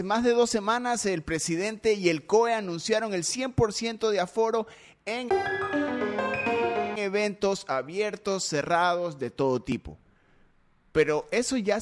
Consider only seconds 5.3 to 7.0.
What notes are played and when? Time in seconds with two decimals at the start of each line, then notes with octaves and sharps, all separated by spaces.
5.31 G4
5.46 G#6
5.61 D#6
5.73 D4
5.88 B3
6.01 G#3
6.19 C5
6.34 D#7
6.46 A#3
6.63 F4
6.76 G#3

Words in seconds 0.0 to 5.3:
más de dos semanas el presidente y el COE anunciaron el 100% de aforo en